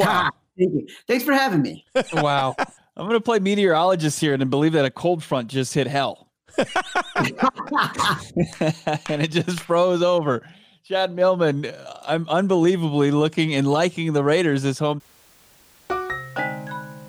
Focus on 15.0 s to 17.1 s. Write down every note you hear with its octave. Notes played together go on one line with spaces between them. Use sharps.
F#4 F#5 D6
C3 A#6
D3 G#3 C4 D#4 G#5
B5 F#6 G#6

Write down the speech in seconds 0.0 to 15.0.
while. Thank you. Thanks for having me. wow. I'm going to play meteorologist here and believe that a cold front just hit hell. and it just froze over. Chad Millman, I'm unbelievably looking and liking the Raiders as home